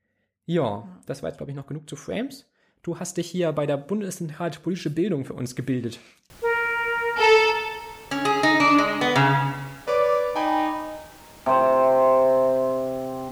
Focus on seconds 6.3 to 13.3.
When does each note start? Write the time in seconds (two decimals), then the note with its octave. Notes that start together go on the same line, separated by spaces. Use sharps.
6.42 A#4
7.19 A4 A#5
8.11 C#4
8.25 G#4
8.43 D#4
8.60 D4
8.78 G#3
9.01 B3
9.15 C#3
9.88 B4 C#5 D5 D6
10.36 D#4 G5 G#5 B5
11.46 C3 C5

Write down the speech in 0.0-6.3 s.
Ja, das war jetzt, glaube ich, noch genug zu Frames. Du hast dich hier bei der Bundeszentrale für politische Bildung für uns gebildet.